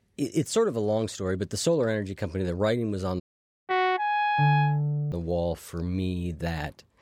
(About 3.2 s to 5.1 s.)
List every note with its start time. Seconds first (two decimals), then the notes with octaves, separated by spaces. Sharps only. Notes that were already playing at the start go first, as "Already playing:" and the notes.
3.69 F#4 B6
3.99 G#5
4.38 D3